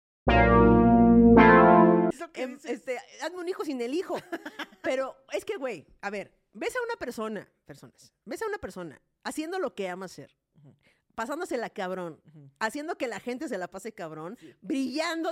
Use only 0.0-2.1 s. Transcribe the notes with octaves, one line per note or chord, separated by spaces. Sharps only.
B1 A#2 A#3
F3 A3 C4 E4 F4